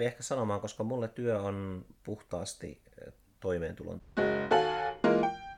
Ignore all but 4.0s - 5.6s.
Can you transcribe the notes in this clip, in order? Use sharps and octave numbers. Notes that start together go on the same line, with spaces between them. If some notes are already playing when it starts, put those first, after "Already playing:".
F#1 G#3 F#4
D#2 F#4 A4 F5 G#5 F#7
E3 G#3 A#3 F4 A#4
G5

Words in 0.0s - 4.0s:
ehkä sanomaan, koska mulle työ on puhtaasti toimeentulon